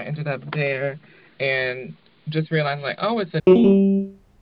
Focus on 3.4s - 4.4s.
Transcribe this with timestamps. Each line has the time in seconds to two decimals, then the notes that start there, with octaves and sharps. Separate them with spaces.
3.47 F#3
3.55 A#3
3.64 G3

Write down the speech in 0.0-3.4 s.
ended up there, and just realized like, oh, it's a